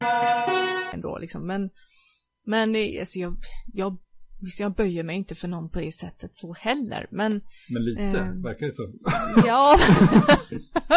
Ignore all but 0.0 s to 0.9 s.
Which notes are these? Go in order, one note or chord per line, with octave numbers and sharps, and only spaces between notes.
A#3
A#3
F#4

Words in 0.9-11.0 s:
ändå liksom. Men, men alltså jag, jag, jag böjer mig inte för någon på det sättet så heller. Men, men lite, eh, verkar det så? ja.